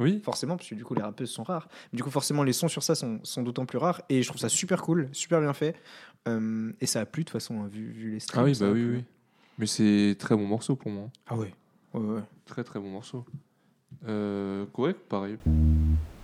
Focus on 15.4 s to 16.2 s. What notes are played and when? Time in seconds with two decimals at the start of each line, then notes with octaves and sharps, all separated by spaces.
15.46 D#2